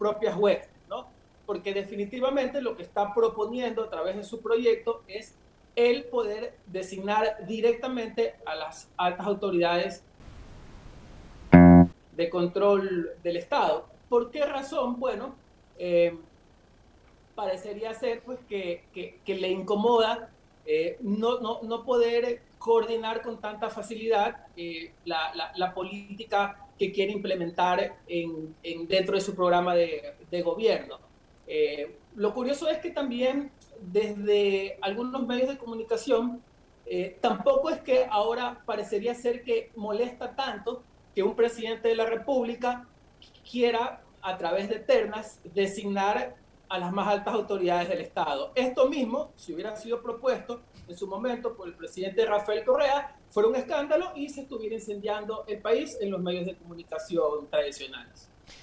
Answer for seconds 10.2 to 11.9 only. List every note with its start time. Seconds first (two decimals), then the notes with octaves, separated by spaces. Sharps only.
11.54 F2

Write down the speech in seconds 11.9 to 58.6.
de control del Estado. ¿Por qué razón? Bueno, eh, parecería ser pues, que, le incomoda eh, no, no, poder coordinar con tanta facilidad eh, la, política que quiere implementar en, dentro de su programa de gobierno. lo curioso es que también desde algunos medios de comunicación eh, tampoco es que ahora parecería ser que molesta tanto que un presidente de la República quiera, a través de ternas, designar a las más altas autoridades del Estado. Esto mismo, si hubiera sido propuesto en su momento por el presidente Rafael Correa, fuera un escándalo y se estuviera incendiando el país en los medios de comunicación tradicionales.